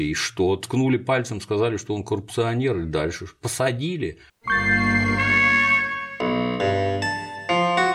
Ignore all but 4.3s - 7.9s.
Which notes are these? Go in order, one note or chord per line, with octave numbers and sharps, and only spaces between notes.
G1 A#3 C#6 G6 A6 C7
C#5
B1
G2
A5
F3
F#4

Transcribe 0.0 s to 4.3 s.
И что? Ткнули пальцем, сказали, что он коррупционер, и дальше посадили.